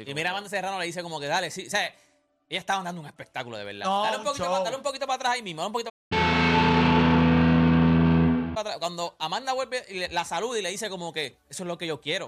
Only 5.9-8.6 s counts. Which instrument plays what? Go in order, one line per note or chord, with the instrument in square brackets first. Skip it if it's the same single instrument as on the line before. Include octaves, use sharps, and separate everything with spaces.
[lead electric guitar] E2 A4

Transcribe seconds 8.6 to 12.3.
para atrás. Cuando Amanda vuelve y le- la saluda y le dice como que eso es lo que yo quiero.